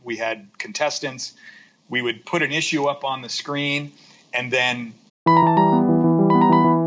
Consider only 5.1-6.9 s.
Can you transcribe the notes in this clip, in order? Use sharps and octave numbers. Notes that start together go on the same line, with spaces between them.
E3 B5
A#5
E3 A5
G3 A#5
B3
E3
E3
G3
B3 B5
A#5
E3 B5
E3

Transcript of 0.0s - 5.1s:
We had contestants. We would put an issue up on the screen, and then